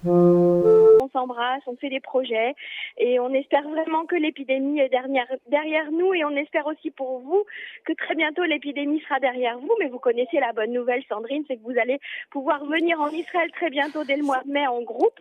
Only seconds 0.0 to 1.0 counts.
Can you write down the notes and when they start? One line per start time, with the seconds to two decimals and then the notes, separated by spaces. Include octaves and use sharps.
0.03 F3
0.62 A4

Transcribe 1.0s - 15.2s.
On s'embrasse. On fait des projets et on espère vraiment que l'épidémie est derrière derrière nous et on espère aussi pour vous que très bientôt l'épidémie sera derrière vous. Mais vous connaissez la bonne nouvelle, Sandrine, c'est que vous allez pouvoir venir en Israël très bientôt dès le mois de mai en groupe.